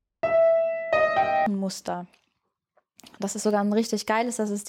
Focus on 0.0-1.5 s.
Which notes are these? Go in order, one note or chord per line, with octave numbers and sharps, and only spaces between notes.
E5
D#5
G5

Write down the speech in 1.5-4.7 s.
ein Muster. Das ist sogar ein richtig geiles, das ist